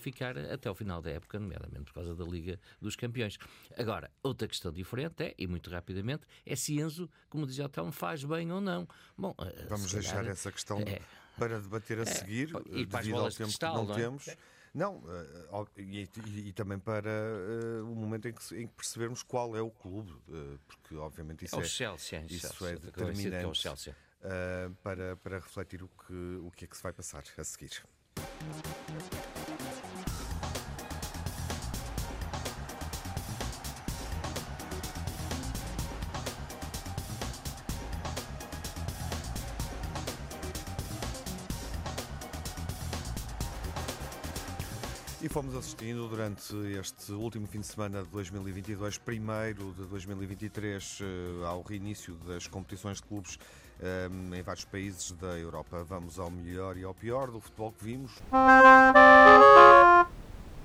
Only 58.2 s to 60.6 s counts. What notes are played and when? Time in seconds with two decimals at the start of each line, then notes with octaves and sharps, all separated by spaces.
58.33 C4
58.48 C5
58.64 C4
58.95 C4 D5
59.25 G#4
59.40 C#5
59.56 F4